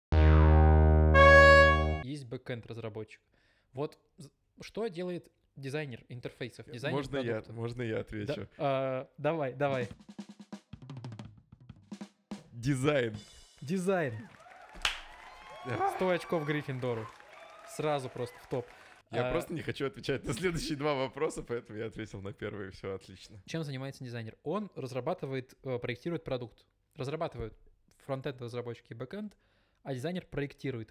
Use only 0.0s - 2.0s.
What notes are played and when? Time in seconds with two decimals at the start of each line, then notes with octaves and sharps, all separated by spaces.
0.12 D#2
1.16 C#5